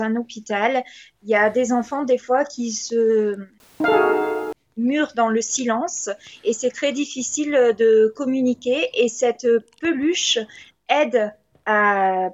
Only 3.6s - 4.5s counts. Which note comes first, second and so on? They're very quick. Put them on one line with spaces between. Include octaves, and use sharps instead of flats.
D#4 F5 A4 G#4 F#4